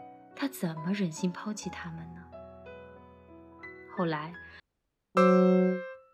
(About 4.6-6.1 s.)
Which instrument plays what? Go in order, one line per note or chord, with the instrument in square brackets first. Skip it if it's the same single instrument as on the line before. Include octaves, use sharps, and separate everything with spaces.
[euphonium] F#3 [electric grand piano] C5 D6 E6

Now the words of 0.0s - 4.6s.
他怎么忍心抛弃他们呢？后来，